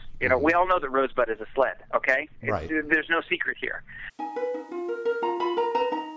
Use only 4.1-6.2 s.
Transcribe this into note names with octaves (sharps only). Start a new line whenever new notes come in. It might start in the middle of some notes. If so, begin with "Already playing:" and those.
D#4 G#5
B4
D#4
F4
A#4
A#4
F4 A#5
F4 B5
A#4 A#5
B4 A#5
D#4 A#5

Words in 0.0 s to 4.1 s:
You know, we all know that Rosebud is a sled. Okay. It's- Right. There's no secret here.